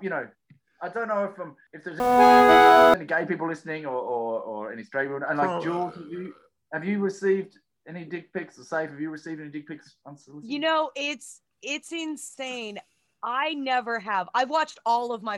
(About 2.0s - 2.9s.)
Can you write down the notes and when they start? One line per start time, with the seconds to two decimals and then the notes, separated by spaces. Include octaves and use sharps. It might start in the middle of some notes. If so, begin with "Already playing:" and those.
Already playing: B3
2.18 G#4 G#5
2.48 E4 F#5
2.76 B3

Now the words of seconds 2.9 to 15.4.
any gay people listening or or, or any straight people. And like oh, Jules, have you have you received any dick pics? Or safe? Have you received any dick pics unsolicited? You know, it's it's insane. I never have. I've watched all of my